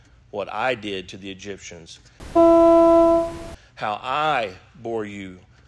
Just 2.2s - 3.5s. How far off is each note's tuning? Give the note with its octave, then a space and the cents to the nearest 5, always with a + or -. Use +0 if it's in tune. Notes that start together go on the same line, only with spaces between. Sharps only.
E4 +20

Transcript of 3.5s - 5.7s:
how I bore you